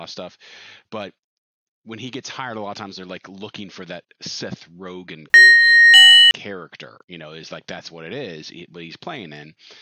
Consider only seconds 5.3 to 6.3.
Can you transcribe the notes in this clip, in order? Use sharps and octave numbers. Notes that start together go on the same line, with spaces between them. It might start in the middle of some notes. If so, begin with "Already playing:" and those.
A#6
F#7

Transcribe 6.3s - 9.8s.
character. You know, is like that's what it is, what he's playing in.